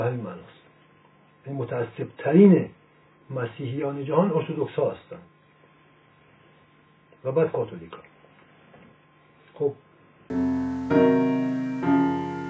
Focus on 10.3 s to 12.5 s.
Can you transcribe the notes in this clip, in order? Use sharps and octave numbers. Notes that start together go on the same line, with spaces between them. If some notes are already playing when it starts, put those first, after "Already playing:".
Already playing: F2 C3 F#3 A4
C3 D#3 F#3 A#4
F#2 C#3 F3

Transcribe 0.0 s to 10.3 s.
به همین معناست. یعنی متعصبترین مسیحیان جهان ارتودکس ها هستند. و بعد کاتولیک ها خب